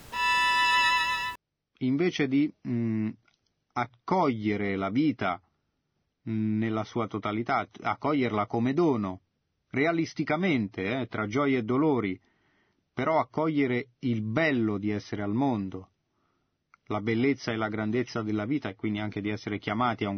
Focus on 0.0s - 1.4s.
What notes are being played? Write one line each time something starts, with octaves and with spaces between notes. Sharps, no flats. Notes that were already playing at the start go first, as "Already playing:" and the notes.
B5 E6 A6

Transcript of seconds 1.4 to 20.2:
invece di mh, accogliere la vita mh, nella sua totalità, accoglierla come dono, realisticamente, eh, tra gioie e dolori, però accogliere il bello di essere al mondo, la bellezza e la grandezza della vita e quindi anche di essere chiamati a un